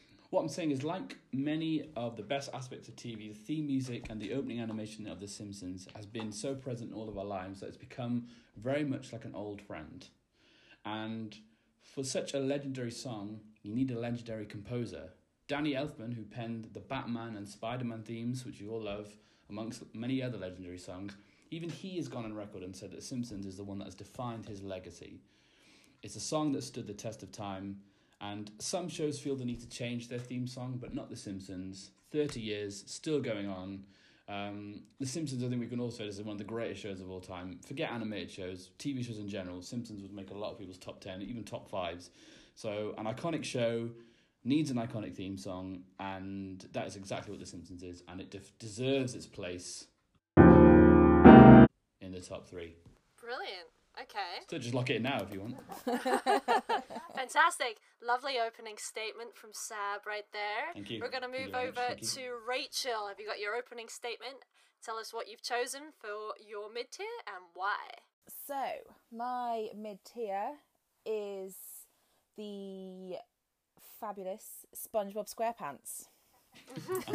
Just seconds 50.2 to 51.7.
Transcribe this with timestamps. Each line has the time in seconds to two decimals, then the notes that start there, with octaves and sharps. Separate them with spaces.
50.37 D#2 C#3 F3
51.24 C#2 C3 D#3 A#3 F4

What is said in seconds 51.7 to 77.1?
in the top three. Brilliant. Okay. So, just lock it in now if you want. Fantastic. Lovely opening statement from Sab right there. Thank you. We're going to move over to Rachel. Have you got your opening statement? Tell us what you've chosen for your mid tier and why. So, my mid tier is the fabulous SpongeBob SquarePants.